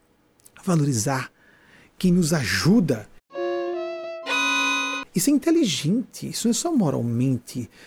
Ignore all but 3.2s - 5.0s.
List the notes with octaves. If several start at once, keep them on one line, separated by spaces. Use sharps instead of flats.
F4 C#5
E5
C#4 B4 C6 D#6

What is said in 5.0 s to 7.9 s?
Isso é inteligente, isso não é só moralmente